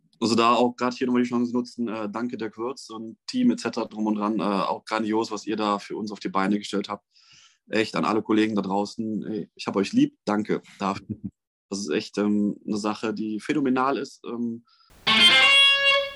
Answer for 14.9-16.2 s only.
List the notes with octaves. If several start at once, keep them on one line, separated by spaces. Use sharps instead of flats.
A3
F4
C4
C#5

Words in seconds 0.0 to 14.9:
Also da auch gerade hier nochmal die Chance nutzen, äh, danke der Quirz und Team etc. drum und dran, äh, auch grandios, was ihr da für uns auf die Beine gestellt habt. Echt an alle Kollegen da draußen, ey, ich habe euch lieb, danke dafür. Das ist echt ähm, eine Sache, die phänomenal ist. Ähm,